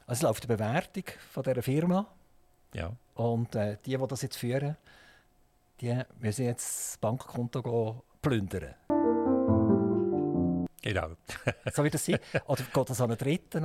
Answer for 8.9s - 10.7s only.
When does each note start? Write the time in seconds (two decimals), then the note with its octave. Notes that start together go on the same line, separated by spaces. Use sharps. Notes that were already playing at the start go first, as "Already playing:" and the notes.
Already playing: D4 E4
9.04 A#3
9.26 C4
9.48 A2
9.69 G3
9.90 F4
10.12 D3
10.34 F2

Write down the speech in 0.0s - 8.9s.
Also läuft die Bewertung von dieser Firma. Ja. Und äh, die, die das jetzt führen, die müssen jetzt das Bankkonto plündern.